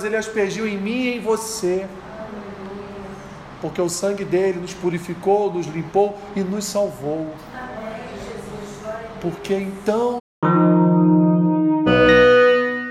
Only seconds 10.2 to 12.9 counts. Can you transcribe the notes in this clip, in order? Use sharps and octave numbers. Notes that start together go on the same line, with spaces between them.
D#3 F3 D#4
B1 B3
A#6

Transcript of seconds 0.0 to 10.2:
ele aspergiu em mim e em você. Porque o sangue dele nos purificou, nos limpou e nos salvou. Porque então,